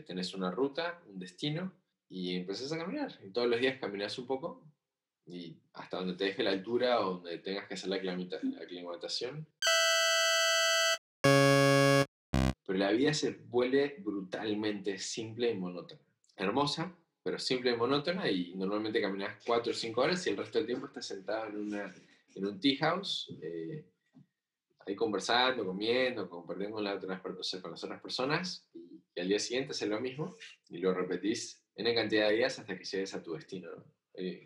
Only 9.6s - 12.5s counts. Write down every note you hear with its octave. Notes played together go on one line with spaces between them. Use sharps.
E5 F#6 G6
C#3 C#5
C2